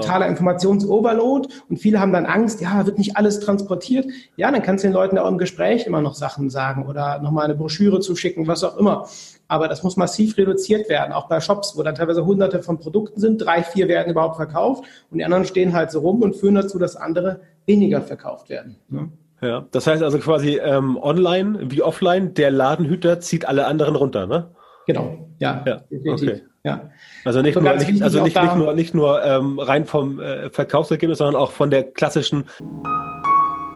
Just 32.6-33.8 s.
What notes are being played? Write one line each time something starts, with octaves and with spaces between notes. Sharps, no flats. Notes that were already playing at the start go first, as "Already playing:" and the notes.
Already playing: D#2 C#3 E3 G#3
D#6
C#6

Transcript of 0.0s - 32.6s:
totaler Informationsoverload. Und viele haben dann Angst, ja, wird nicht alles transportiert. Ja, dann kannst du den Leuten auch im Gespräch immer noch Sachen sagen oder nochmal eine Broschüre zuschicken, was auch immer. Aber das muss massiv reduziert werden, auch bei Shops, wo dann teilweise hunderte von Produkten sind, drei, vier werden überhaupt verkauft und die anderen stehen halt so rum und führen dazu, dass andere weniger verkauft werden. Ne? Ja, das heißt also quasi ähm, online wie offline, der Ladenhüter zieht alle anderen runter, ne? Genau, ja, ja definitiv. Okay. Ja. Also nicht nur, nicht, also nicht, nicht nur, nicht nur ähm, rein vom äh, Verkaufsergebnis, sondern auch von der klassischen